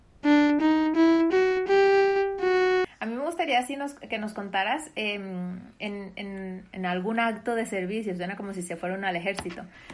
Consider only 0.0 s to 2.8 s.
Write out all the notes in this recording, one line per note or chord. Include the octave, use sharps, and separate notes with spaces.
D4
D#4
E4
F#4
G4
F#4